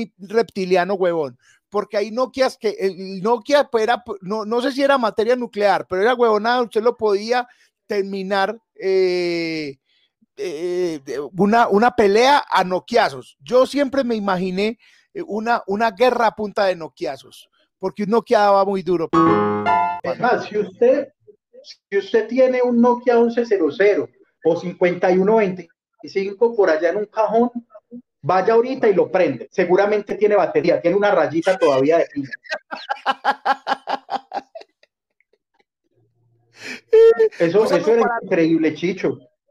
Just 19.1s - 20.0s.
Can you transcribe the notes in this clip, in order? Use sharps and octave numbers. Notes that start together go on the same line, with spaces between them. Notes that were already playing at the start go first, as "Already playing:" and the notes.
E3 C#6 D#6
G#2 G#4 C6
F5 A5 B5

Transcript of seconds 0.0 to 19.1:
reptiliano, huevón. Porque hay Nokias que el Nokia pues, era, no, no sé si era materia nuclear, pero era huevonada, usted lo podía terminar eh, eh, una, una pelea a noquiazos. Yo siempre me imaginé eh, una, una guerra a punta de noquiazos, porque un Nokia daba muy duro.